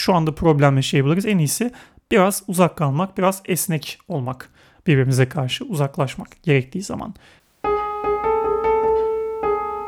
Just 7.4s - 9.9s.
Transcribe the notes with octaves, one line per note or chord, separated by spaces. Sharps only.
G#4
G#4
A4
G#4
A4
A4
G#4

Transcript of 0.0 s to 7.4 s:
Şu anda problem yaşayabiliriz. En iyisi biraz uzak kalmak, biraz esnek olmak. Birbirimize karşı uzaklaşmak gerektiği zaman